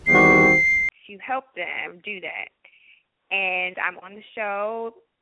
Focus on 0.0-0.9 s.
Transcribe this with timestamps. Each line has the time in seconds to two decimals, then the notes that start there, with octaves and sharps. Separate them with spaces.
0.07 E2 D#3 G3 C4 F#4 C7